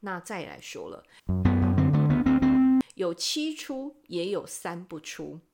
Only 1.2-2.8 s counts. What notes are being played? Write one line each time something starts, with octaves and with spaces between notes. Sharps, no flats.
F#2
F#2 B3
F#2
D3 C4
D3 A3
D2 B3
D2 C4
D2 C4